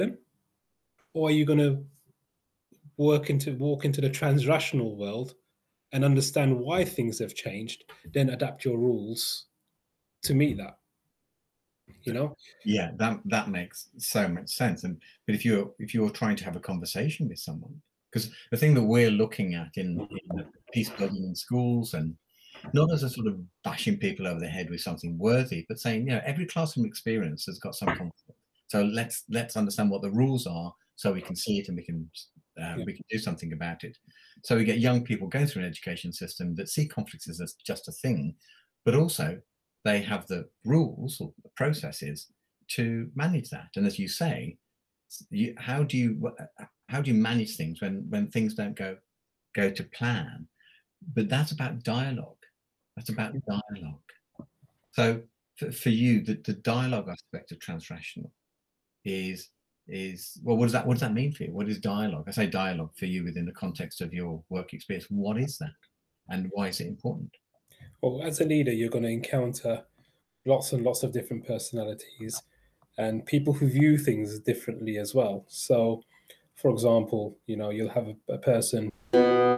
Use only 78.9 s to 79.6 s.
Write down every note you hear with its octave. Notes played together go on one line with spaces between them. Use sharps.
B2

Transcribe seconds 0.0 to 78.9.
them? Or are you going to work into walk into the transrational world and understand why things have changed, then adapt your rules to meet that. You know? Yeah, that that makes so much sense. And but if you're if you're trying to have a conversation with someone, because the thing that we're looking at in, in peace building in schools and not as a sort of bashing people over the head with something worthy, but saying, you know, every classroom experience has got some conflict. So let's let's understand what the rules are so we can see it and we can uh, yeah. we can do something about it. So we get young people going through an education system that see conflicts as just a thing, but also they have the rules or the processes to manage that. And as you say, you, how do you how do you manage things when when things don't go go to plan? But that's about dialogue. That's about dialogue. So for, for you, the, the dialogue aspect of transrational is is well what does that what does that mean for you? What is dialogue? I say dialogue for you within the context of your work experience. What is that? And why is it important? Well as a leader you're going to encounter lots and lots of different personalities and people who view things differently as well. So for example you know you'll have a, a person